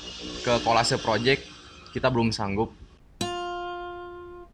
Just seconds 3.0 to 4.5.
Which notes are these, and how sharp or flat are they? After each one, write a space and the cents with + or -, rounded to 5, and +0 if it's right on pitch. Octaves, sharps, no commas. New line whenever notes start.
F4 +15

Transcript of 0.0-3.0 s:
ke Kolase Project kita belum sanggup